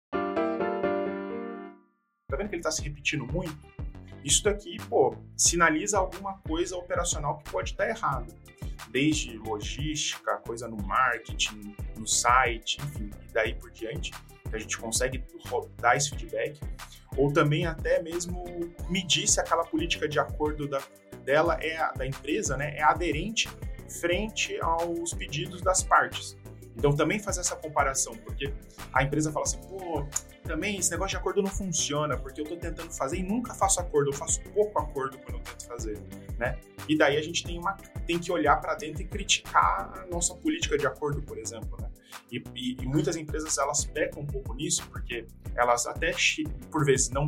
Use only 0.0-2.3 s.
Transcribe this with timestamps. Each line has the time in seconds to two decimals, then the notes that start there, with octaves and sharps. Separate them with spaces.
0.13 G3 D4 F4
0.36 A#3 E4 G4
0.60 G3 F4 A4
0.83 G3 D4 F4
1.06 G3
1.30 A#3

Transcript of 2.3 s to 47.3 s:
tá vendo que ele está se repetindo muito? Isso daqui, pô, sinaliza alguma coisa operacional que pode estar errada. desde logística, coisa no marketing, no site, enfim, e daí por diante, a gente consegue dar esse feedback, ou também até mesmo medir se aquela política de acordo da, dela é da empresa, né, é aderente frente aos pedidos das partes. Então também fazer essa comparação, porque a empresa fala assim, pô, também esse negócio de acordo não funciona, porque eu estou tentando fazer e nunca faço acordo, eu faço pouco acordo quando eu tento fazer, né? E daí a gente tem, uma, tem que olhar para dentro e criticar a nossa política de acordo, por exemplo, né? E, e, e, muitas empresas elas pecam um pouco nisso, porque elas até por vezes não